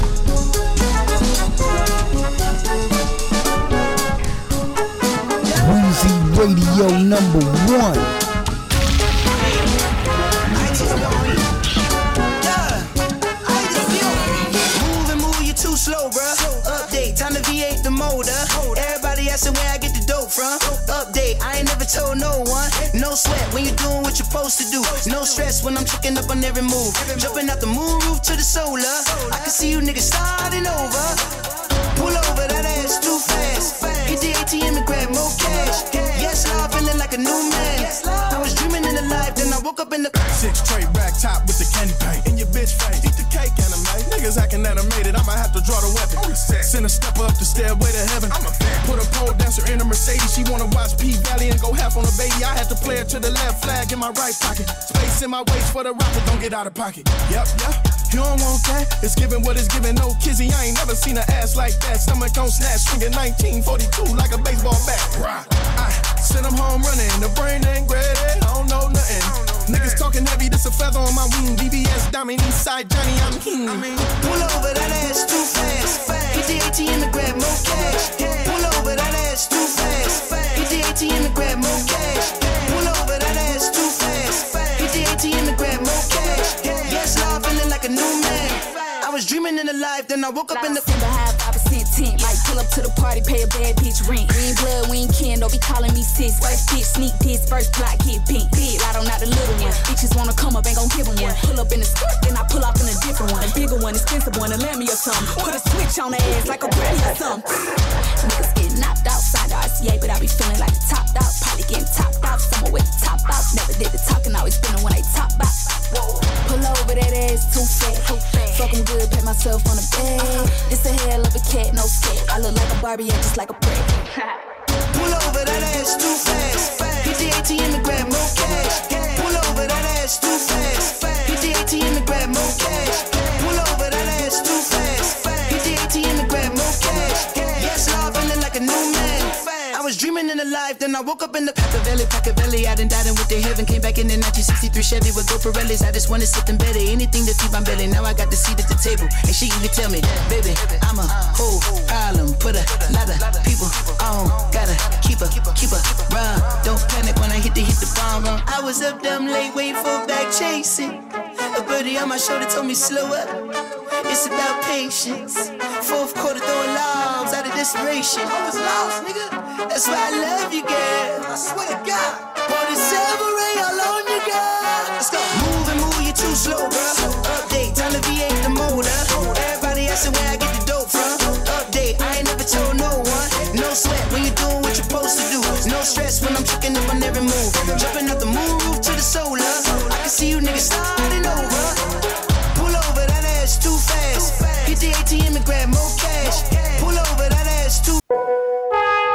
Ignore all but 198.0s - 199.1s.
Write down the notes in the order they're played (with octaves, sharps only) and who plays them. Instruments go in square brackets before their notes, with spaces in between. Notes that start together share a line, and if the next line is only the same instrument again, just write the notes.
[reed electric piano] B4 [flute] F#5
[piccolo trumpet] G#4 [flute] A5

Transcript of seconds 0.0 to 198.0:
Weezy Radio number one. Move and move, you too slow, bruh. Update, time to V8 the motor. Everybody asking where I from. Update, I ain't never told no one. No sweat when you're doing what you're supposed to do. No stress when I'm tricking up on every move. Jumping out the moon roof to the solar. I can see you niggas starting over. Pull over, that ass too fast. Hit the ATM and grab more cash. Yes, I'm feeling like a new man. I was dreaming in the life, then I woke up in the Six tray rack top with the candy paint in your bitch face. Eat the cake anime. Niggas acting animated. I might have to draw the weapon. Oh, Send a step up the stairway to heaven. I'm a fan. Put a pole dancer in a Mercedes. She wanna watch P Valley and go half on a baby. I had to play her to the left flag in my right pocket. Space in my waist for the rocket. Don't get out of pocket. Yep, yep. You don't want that? It's giving what it's giving. No kizzy. I ain't never seen an ass like that. Stomach on snatch. Swinging 1942 like a baseball bat. Right. Send them home running. The brain ain't ready. I don't know nothing. Niggas talking heavy, this a feather on my wing. VVS diamond, east side Johnny, I'm king. Pull over, that ass too fast. Hit the ATM and grab more cash. Pull over, that ass too fast. Hit the ATM and grab more cash. Pull over, that ass too fast. Hit the ATM and grab more cash. Yes, Lord, feeling like a new man. I was dreaming in the life, then I woke up in the. High five percent tint. Might pull up to the party, pay a bad bitch rent. Ain't blood, we ain't kin. Don't be calling me sis. First bitch, sneak this. First plot, get pink. Big, I don't not the little one. Bitches wanna come up, ain't gon' give 'em one. Pull up in the skirt, then I pull off in a different one. A bigger one, expensive one, a me or something. Put a switch on the ass like a granny or something. Niggas get knocked outside the RCA, but I be feeling like the top out. Probably getting topped out somewhere with top out. Never did the talking, always spinning when they top out. Pull over that ass too fat. Fuck 'em good, pat myself on the bed. This a hell of a cat, no scat. I look like a Barbie and just like a prig. Pull over, that ass too fast. Hit the ATM and grab more cash. Pull over, that ass too fast. Hit the ATM and grab more cash. Pull over, that ass too fast. In the life, then I woke up in the Paccavelli, Paccavelli. I done died in with the heaven. Came back in the 1963 Chevy with Go Pirellis. I just wanted something better. anything to feed my belly. Now I got the seat at the table, and she even tell me, baby, I'm a whole problem. Put a lot of people on, gotta keep her, keep her, run. Don't panic when I hit the hit the bomb. run. I was up dumb late, waiting for a back chasing. A birdie on my shoulder told me slow up. It's about patience. Fourth quarter throwing lobs out of desperation. I was lost, nigga. That's why I love you, girl. I swear to God. Pour the silver ray all on you, girl. Let's go. Move and move, you too slow, girl. Update, time to V8 the motor. Everybody asking where I get the dope from. Update, I ain't never told no one. No sweat when you're doing what you're supposed to do. No stress when I'm tricking up on every move. Jumping out the moon roof to the solar. I can see you niggas starting over. Pull over, that ass too fast. Hit the ATM and grab more cash. Pull over, that ass too